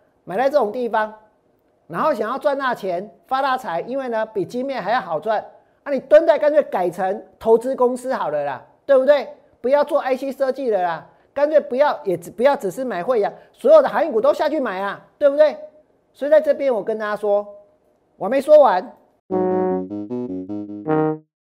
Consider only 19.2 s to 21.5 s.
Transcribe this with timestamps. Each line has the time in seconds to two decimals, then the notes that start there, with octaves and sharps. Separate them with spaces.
19.31 G#2 F#3
19.51 G#2
19.70 F#2
19.90 G#2
20.10 B2
20.28 F#2
20.49 G#2
20.68 G#2
20.87 F#2 D#3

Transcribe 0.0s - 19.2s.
买在这种地方，然后想要赚大钱发大财，因为呢比金面还要好赚。那你蹲在干脆改成投资公司好了啦，对不对？不要做 IC 设计了啦，干脆不要也只不要只是买惠阳，所有的航运股都下去买啊，对不对？所以在这边我跟大家说，我没说完，